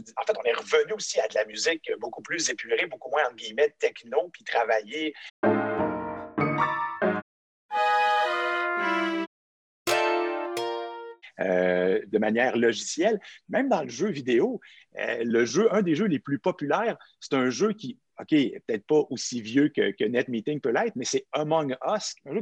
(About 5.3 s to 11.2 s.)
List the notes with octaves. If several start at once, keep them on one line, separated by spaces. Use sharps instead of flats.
A2 G#3 C#4 F4 A4
F#1 B1 A#4
A1 D3 A#3 D#6 C#7
A#5 B5 C#6 D6 E6 A6
G#2 F#3 G#3
B4 D#5 G#5
F4
G3 E4
D#4 F4 A4 D5 E5 G5
A#4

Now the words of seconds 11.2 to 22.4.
euh, de manière logicielle. Même dans le jeu vidéo, euh, le jeu, un des jeux les plus populaires, c'est un jeu qui OK, peut-être pas aussi vieux que, que NetMeeting peut l'être, mais c'est Among Us, un jeu